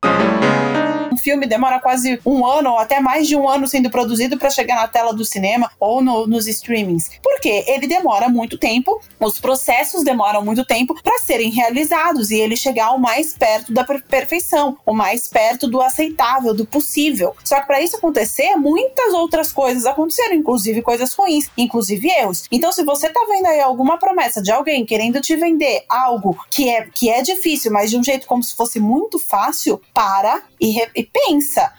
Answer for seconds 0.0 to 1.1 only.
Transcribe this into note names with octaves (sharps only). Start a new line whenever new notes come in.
B1 F3 G#3 C#4 D#6
G3 A3 E4 C#5
C#3 G#3 B3
D4 D#4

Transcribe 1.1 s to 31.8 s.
um filme demora quase um ano ou até mais de um ano sendo produzido para chegar na tela do cinema ou no, nos streamings? Porque ele demora muito tempo, os processos demoram muito tempo para serem realizados e ele chegar o mais perto da perfeição, o mais perto do aceitável, do possível. Só que para isso acontecer, muitas outras coisas aconteceram, inclusive coisas ruins, inclusive erros. Então, se você tá vendo aí alguma promessa de alguém querendo te vender algo que é, que é difícil, mas de um jeito como se fosse muito fácil, para e, re, e pensa.